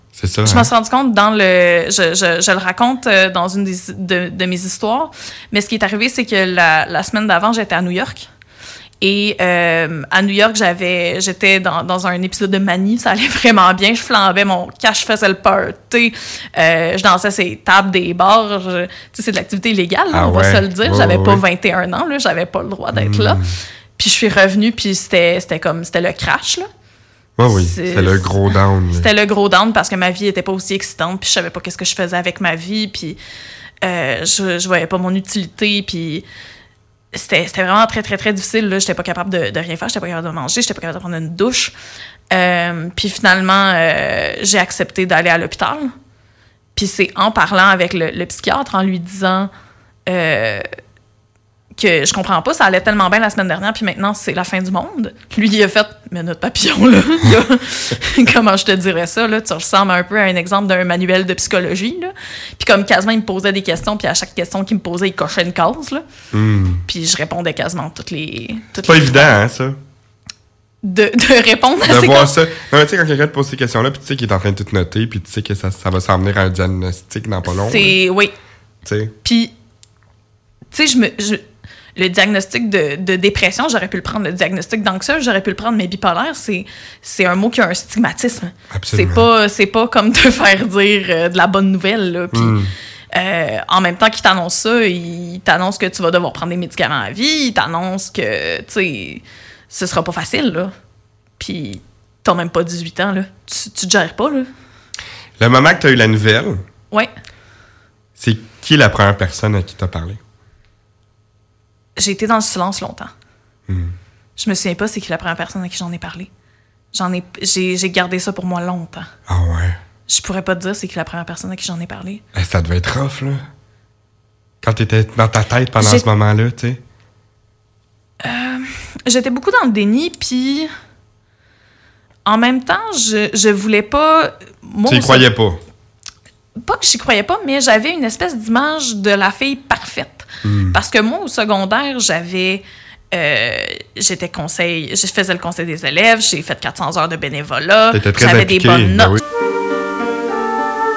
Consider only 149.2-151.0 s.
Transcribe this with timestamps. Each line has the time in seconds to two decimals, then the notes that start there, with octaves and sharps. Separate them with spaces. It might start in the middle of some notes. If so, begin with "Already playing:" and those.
Already playing: D4
149.32 A#4
149.41 G3
149.50 A#4
149.70 D4
149.99 A#3
150.28 G4 A4
150.58 D4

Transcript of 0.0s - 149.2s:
C'est ça. Je hein? m'en suis rendu compte dans le. Je, je- je le raconte euh, dans une des- de, de mes histoires. Mais ce qui est arrivé, c'est que la, la semaine d'avant, j'étais à New York. Et euh, à New York, j'avais, j'étais dans, dans un épisode de manie. Ça allait vraiment bien. Je flambais mon cash, je faisais le party. Euh, je dansais ces tables des bars. Tu sais, c'est de l'activité illégale, là, Ah on va se le dire. J'avais pas ouais. 21 ans, là. J'avais pas le droit d'être Hmm. là. Puis je suis revenue, puis c'était, c'était comme... C'était le crash, là. Oui, c'est- c'est le gros down. C'était le gros down parce que ma vie était pas aussi excitante, puis je savais pas qu'est-ce que je faisais avec ma vie, puis euh, je, je voyais pas mon utilité, puis c'était c'était vraiment très, très, très difficile. là. J'étais pas capable de, de rien faire, j'étais pas capable de manger, j'étais pas capable de prendre une douche. Euh, puis finalement, euh, j'ai accepté d'aller à l'hôpital. Puis c'est en parlant avec le, le psychiatre, en lui disant euh, que je comprends pas, ça allait tellement bien la semaine dernière, puis maintenant c'est la fin du monde. Lui, il a fait, mais notre papillon, là, comment je te dirais ça, là, tu ressembles un peu à un exemple d'un manuel de psychologie, là. Puis comme quasiment, il me posait des questions, puis à chaque question qu'il me posait, il cochait une case, là. Hmm. Puis je répondais quasiment toutes les... Toutes C'est pas les évident, hein, ça? De, de répondre à De ces voir questions. ça. Non, mais tu sais, quand quelqu'un te pose ces questions-là, puis tu sais qu'il est en train de tout noter, puis tu sais que ça, ça va s'en venir à un diagnostic dans pas long. là. C'est... Oui. Tu sais? Puis, tu sais, je me... je- le diagnostic de, de dépression, j'aurais pu le prendre. Le diagnostic d'anxieux, j'aurais pu le prendre. Mais bipolaire, c'est, c'est un mot qui a un stigmatisme. C'est Absolument. pas, c'est pas comme te faire dire euh, de la bonne nouvelle. Là. Puis, Hmm. euh, en même temps qu'il t'annonce ça, il t'annonce que tu vas devoir prendre des médicaments à vie. Il t'annonce que, tu sais, ce sera pas facile. Là. Puis, t'as même pas 18 ans. Là. Tu, tu te gères pas. Là. Le moment que tu as eu la nouvelle, Ouais. c'est qui la première personne à qui t'as parlé? J'ai été dans le silence longtemps. Hmm. Je me souviens pas c'est qui la première personne à qui j'en ai parlé. J'en ai, j'ai, j'ai gardé ça pour moi longtemps. Ah ouais? Je pourrais pas te dire c'est qui la première personne à qui j'en ai parlé. Eh, ça devait être rough, là. Quand t'étais dans ta tête pendant J'ai- ce moment-là, tu sais. J'étais beaucoup dans le déni, puis en même temps, je, je voulais pas. Moi, Tu y croyais pas. Pas que j'y croyais pas, mais j'avais une espèce d'image de la fille parfaite. Hmm. Parce que moi, au secondaire, j'avais. euh, j'étais conseil, je faisais le conseil des élèves, j'ai fait 400 heures de bénévolat, j'avais des bonnes ben notes, oui.